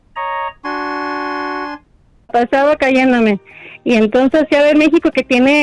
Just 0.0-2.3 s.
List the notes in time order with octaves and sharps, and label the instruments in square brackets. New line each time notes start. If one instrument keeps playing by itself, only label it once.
[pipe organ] C#5 D#5 A#5
[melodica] D4 G#5 C6 [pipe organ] F#4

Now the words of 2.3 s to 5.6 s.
pasaba cayéndome. Y entonces ya de México que tiene